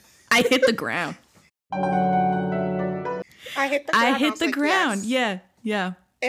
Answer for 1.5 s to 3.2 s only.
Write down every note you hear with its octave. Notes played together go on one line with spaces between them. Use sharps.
F#2 D3 F#3 G5
G5
F#5
F#5
F#5
E5
D5
B4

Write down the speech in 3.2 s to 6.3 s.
i hit the ground I hit was the like, ground. yes, Yeah, yeah.